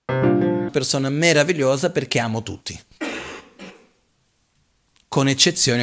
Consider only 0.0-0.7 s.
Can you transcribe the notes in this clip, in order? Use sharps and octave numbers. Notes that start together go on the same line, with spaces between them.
C3
A#2 G3 D4 F4
F3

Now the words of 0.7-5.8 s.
persona meravigliosa perché amo tutti con eccezione